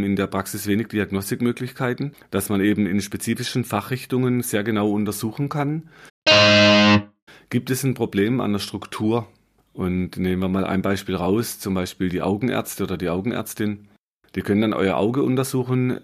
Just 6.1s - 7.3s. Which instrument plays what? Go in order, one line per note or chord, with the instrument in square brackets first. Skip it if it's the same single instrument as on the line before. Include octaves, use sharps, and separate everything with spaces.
[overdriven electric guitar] G#2 D#4